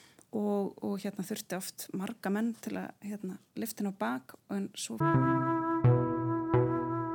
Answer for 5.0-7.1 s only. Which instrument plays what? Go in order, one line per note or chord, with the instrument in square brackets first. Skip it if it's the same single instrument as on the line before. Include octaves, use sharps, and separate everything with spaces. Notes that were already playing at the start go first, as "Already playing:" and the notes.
Already playing: [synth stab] D3 [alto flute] E4
[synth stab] C3
[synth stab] B2 [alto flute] E4
[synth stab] B2